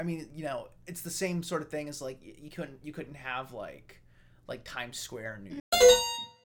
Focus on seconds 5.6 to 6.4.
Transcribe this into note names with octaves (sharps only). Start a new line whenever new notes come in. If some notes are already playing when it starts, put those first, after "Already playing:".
F5
B4
A#5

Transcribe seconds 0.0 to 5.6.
I mean you know it's the same sort of thing as like y- you couldn't you couldn't have like like times square in new mm-hmm.